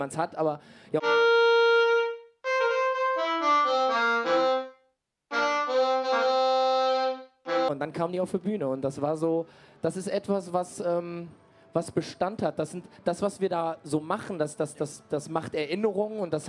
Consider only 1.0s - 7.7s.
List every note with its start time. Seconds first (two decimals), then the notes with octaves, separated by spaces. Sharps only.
1.03 D4 A#4
2.46 C5
2.60 A#4
2.70 C5
2.94 C5
3.18 E4
3.42 D4
3.66 C4
3.90 A#3
4.26 E3 C4
5.33 A#3 D4
5.69 C4
6.04 C4
6.12 A#3
6.18 C4
7.48 E3 C4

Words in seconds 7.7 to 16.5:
und dann kamen die auf die Bühne und das war so, das ist etwas, was, ähm, was Bestand hat. Das sind das, was wir da so machen, das, das, das, das macht Erinnerungen und das